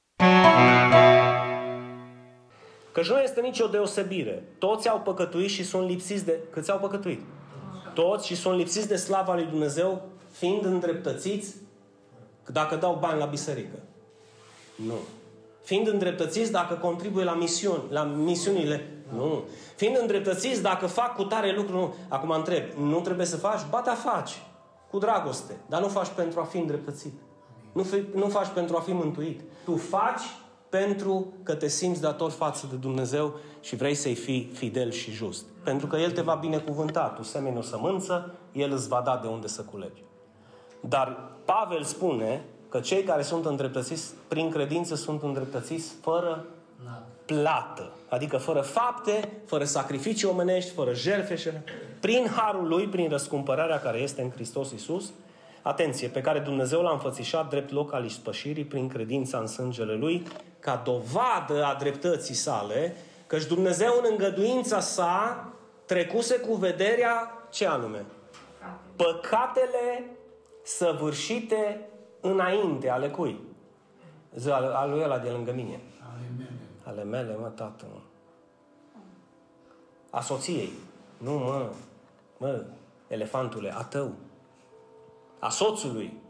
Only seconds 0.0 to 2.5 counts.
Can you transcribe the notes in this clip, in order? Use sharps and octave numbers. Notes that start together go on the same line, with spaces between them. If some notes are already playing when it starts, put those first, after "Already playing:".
F#3 D4
E4
B2
F#4
B2 E4